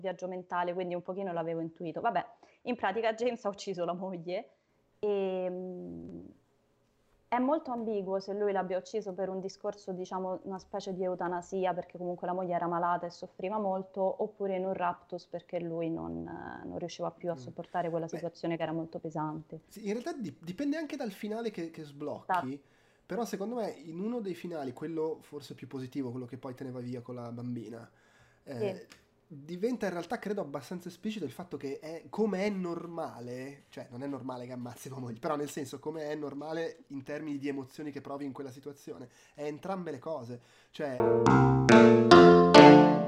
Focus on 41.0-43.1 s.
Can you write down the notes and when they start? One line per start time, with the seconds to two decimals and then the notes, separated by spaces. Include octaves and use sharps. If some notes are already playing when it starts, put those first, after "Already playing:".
Already playing: A#2 A3 A#3
41.26 C2
41.69 A#2 A3
42.11 F2 F4
42.54 D3 F3 A3 D4